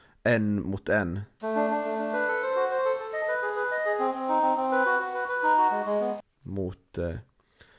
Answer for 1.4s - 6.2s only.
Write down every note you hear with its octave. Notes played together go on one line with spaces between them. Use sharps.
A3
D4
D4
A3
D4
B4
A4
C5
F#4
C5
A4
A4
D#5
B4
G#4
B4
D#5
G#4
C4
C4
D#4
C4
C4
B4
F#4
F#4
B4
B4
D#4
F#4
G#3
G#3
B3